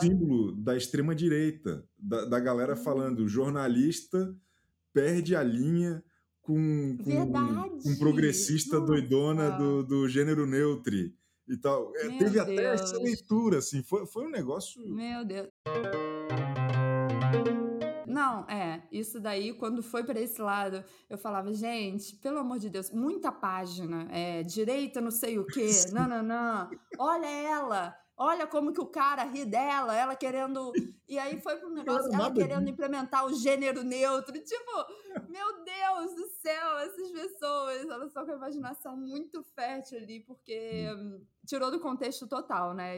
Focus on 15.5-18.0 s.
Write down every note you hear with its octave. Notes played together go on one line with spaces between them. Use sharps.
D#3
A#3
G3
D#3
C3
C#3
C3
C#3
C3
A#2
C3
A#3
A#3
D#4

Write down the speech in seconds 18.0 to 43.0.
Não, é, isso daí, quando foi para esse lado, eu falava, gente, pelo amor de Deus, muita página, é, direita não sei o quê, não, não, não. Olha ela, olha como que o cara ri dela, ela querendo. E aí foi um negócio, ela querendo implementar o gênero neutro. Tipo, meu Deus do céu, essas pessoas, elas estão com a imaginação muito fértil ali, porque hum. tirou do contexto total, né?